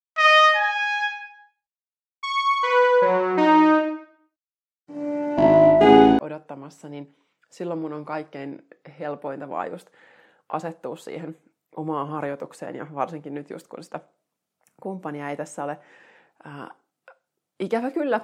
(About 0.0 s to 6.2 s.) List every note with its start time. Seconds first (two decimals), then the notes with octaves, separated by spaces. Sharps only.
0.18 D#5
0.56 G#5
2.23 C#6
2.63 B4
3.02 F#3
3.37 D#4
4.92 D4
5.37 G#1 E5
5.80 A1 G#4 F#5 G#5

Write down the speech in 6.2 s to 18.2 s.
odottamassa, niin silloin mun on kaikkein helpointa vaan just asettua siihen omaan harjoitukseen ja varsinkin nyt just kun sitä kumppania ei tässä ole. Ikävä kyllä,